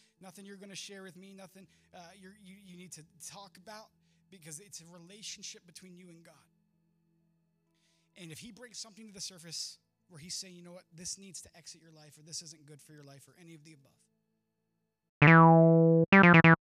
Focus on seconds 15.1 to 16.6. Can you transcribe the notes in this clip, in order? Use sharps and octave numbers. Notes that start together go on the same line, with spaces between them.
D3
E3
G3
F3
E3
E3